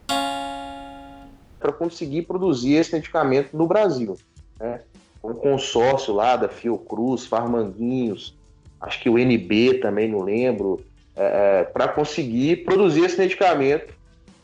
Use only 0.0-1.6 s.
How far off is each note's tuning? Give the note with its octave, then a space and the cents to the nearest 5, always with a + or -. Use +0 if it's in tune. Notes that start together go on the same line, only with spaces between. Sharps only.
C#4 +0 F4 +0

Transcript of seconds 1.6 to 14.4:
para conseguir produzir esse medicamento no Brasil. Né? Um consórcio lá da Fiocruz, Farmanguinhos, acho que o NB também, não lembro, é, é para conseguir produzir esse medicamento